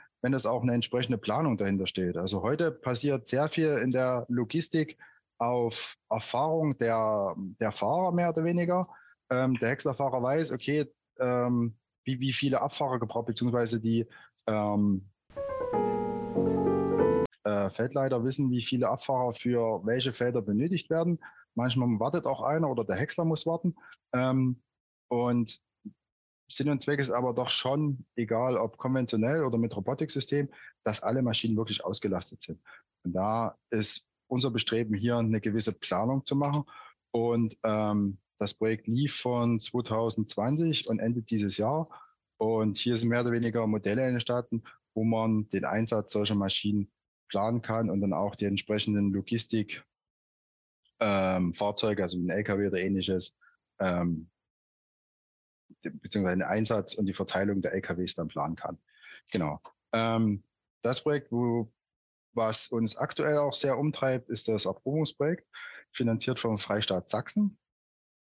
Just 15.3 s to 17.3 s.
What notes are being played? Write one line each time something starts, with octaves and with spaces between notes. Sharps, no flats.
C#5
C5
B4
A#2 G3 B3 G#4 A#4
F#2 C#3 F#3 A#3 A#4
A4
G#4
G4 A4
A#4
E2 C#3 F3 A3 C4 A4 B4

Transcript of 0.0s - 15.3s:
wenn das auch eine entsprechende Planung dahinter steht. Also heute passiert sehr viel in der Logistik auf Erfahrung der, der Fahrer mehr oder weniger. ähm, der Häckslerfahrer weiß, okay, ähm, wie, wie viele Abfahrer gebraucht, beziehungsweise die ähm,